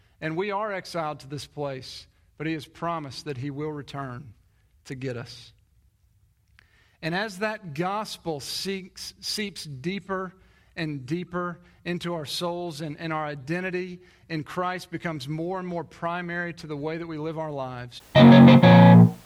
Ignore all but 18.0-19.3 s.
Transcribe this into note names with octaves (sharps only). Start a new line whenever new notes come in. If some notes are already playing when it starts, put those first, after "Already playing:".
C#3 F#3 A#3 D#5
C#5
C5
A#2 F3 C#5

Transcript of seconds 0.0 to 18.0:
And we are exiled to this place, but He has promised that He will return to get us. And as that gospel seeks, seeps deeper and deeper into our souls and, and our identity in Christ becomes more and more primary to the way that we live our lives,